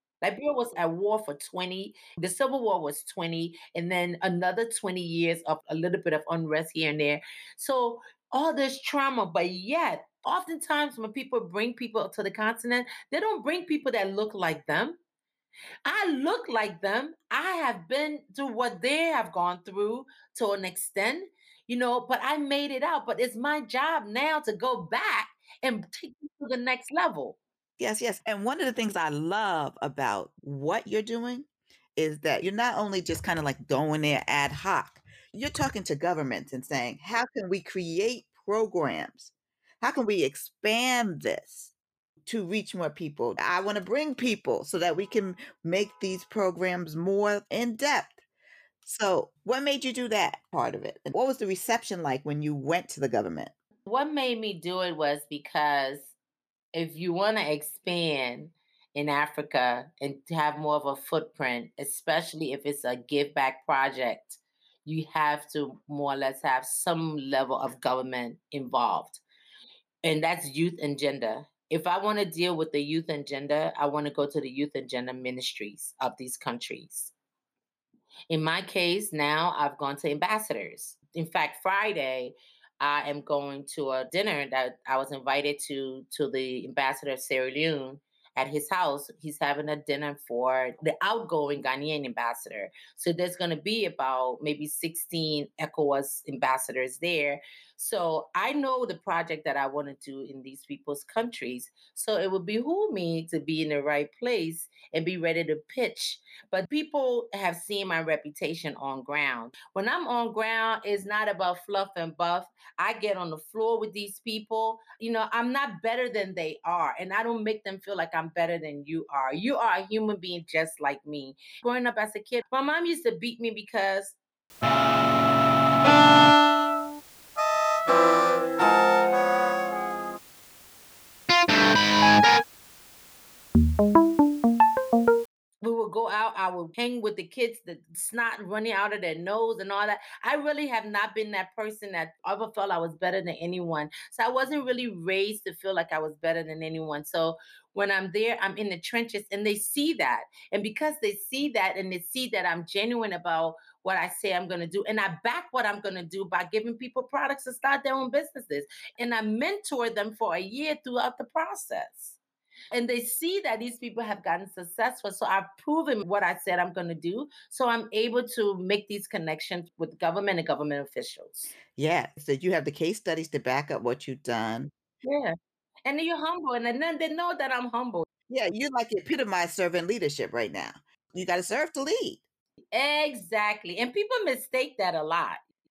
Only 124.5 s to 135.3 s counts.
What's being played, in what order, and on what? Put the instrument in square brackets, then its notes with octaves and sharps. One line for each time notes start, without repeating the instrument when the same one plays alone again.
[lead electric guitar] A#2 C#3 [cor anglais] E5
[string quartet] D4
[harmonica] D#5 A5 [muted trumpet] E5
[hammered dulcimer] E3 C4 E4 [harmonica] F3 D5 [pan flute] B4
[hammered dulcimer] F3 G#3 [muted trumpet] A#4 [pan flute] F#5 [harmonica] A5
[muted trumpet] B3 [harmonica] C#5
[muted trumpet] G#4
[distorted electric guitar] F4
[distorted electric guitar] G2 A3 [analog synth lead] G6
[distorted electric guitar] G#2 B5
[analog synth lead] G#5
[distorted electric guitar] B3 A#4
[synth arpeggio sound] D#2
G#3
E4
D4
A#3
A5
C5
A#3
A#4